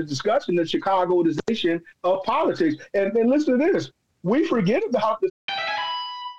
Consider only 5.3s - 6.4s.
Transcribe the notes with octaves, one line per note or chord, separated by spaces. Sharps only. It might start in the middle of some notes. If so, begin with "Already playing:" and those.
G5
E5
G#5
B5